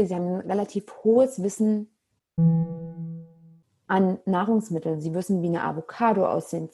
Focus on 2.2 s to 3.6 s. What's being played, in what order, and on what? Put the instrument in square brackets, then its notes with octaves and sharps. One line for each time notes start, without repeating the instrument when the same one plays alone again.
[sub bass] E3